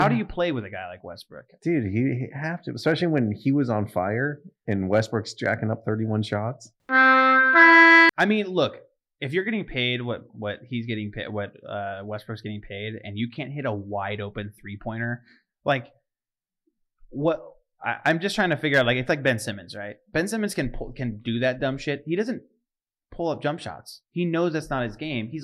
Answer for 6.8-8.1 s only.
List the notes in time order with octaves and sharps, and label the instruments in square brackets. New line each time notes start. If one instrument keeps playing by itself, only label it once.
[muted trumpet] C4
E4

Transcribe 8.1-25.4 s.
I mean, look, if you're getting paid what what he's getting paid, what uh, Westbrook's getting paid, and you can't hit a wide open three pointer, like what? I, I'm just trying to figure out. Like it's like Ben Simmons, right? Ben Simmons can pull, can do that dumb shit. He doesn't pull up jump shots. He knows that's not his game. He's